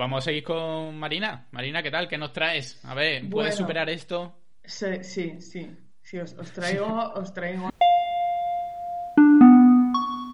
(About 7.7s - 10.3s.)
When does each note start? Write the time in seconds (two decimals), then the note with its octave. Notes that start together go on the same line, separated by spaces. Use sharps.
7.81 F5
9.17 D4
9.41 B3
9.94 C#6